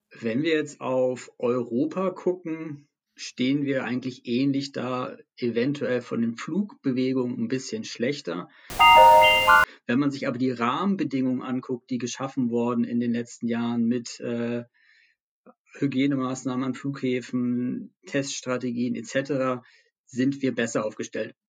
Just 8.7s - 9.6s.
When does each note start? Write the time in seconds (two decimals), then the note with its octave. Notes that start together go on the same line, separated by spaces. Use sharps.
8.79 F#5 G5 A#5 D#6 C7 F7
8.95 C5 D#5 A#5
9.22 C7 F7 G7
9.47 A5 C6 D6 F6 F#6